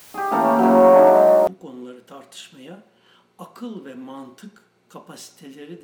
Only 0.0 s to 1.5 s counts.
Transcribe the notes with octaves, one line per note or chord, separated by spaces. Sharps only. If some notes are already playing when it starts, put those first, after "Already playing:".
G4 G#4
E3 A3 A#3 C#4
C#3 F#3
D4 D#4
G#3